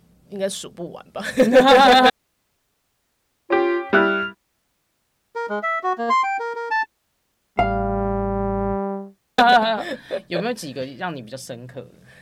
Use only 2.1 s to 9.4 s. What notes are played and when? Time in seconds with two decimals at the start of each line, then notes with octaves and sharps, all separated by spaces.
3.50 C#4 F4 G4
3.93 G3 E4 F6 F#6
5.36 A#4
5.49 G#3
5.63 E5
5.83 F#4
5.98 A#3
6.10 C6
6.23 G5
6.40 A#4
6.56 A#4
6.71 A5
7.59 A1 G3 F5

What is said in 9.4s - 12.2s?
有没有几个让你比较深刻的？